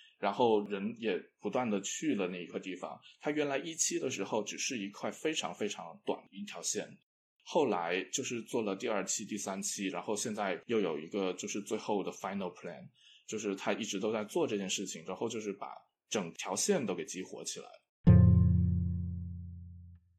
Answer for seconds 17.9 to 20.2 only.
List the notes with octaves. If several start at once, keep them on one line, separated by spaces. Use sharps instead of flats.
F2 A2 C#3 F3